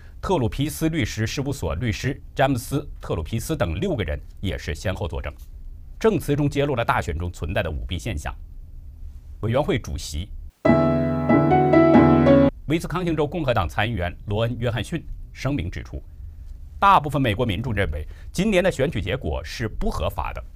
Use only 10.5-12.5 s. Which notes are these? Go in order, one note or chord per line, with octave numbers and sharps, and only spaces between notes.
E2 D3 E4 E5
E2 D3 E4 E5
F#4 F#5
E4 E5
E2 D3 E4 E5
C#4 C#5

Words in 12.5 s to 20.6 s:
威斯康星州共和党参议员罗恩·约翰逊声明指出，大部分美国民众认为今年的选举结果是不合法的，